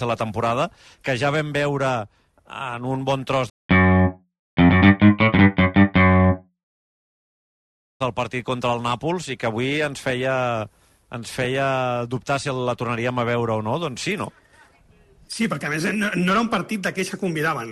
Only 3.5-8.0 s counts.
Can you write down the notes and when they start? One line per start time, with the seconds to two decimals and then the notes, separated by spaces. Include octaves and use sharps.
3.71 F#2
4.58 F2
4.71 F#2
4.83 G2
5.02 G#2
5.20 A2
5.34 F#2
5.39 G2
5.58 F#2
5.76 G2
5.95 F#2